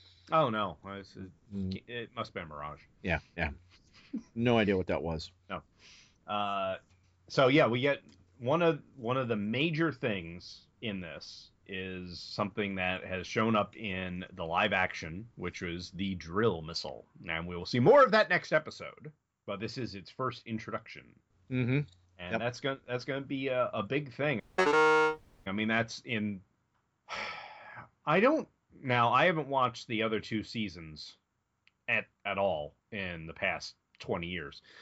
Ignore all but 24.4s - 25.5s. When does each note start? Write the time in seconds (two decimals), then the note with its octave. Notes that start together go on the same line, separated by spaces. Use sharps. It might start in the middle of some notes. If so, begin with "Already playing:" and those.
24.58 F#3
24.65 D3
24.73 D#3